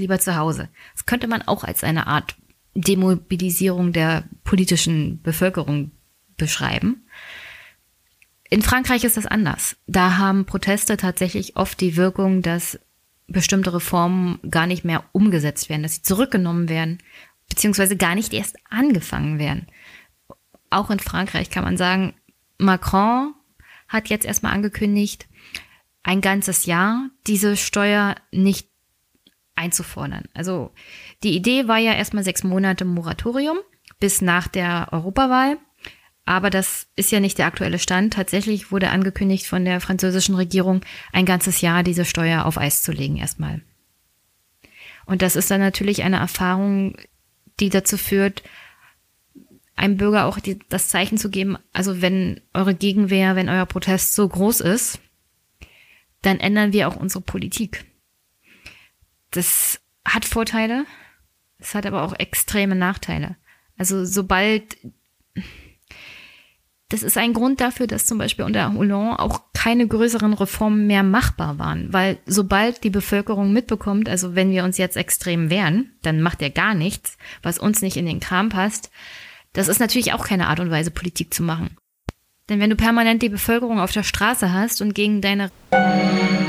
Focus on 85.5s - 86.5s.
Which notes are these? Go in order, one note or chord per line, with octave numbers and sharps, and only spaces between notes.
D#3 F#3 G3 C5 F#5 G5 C#7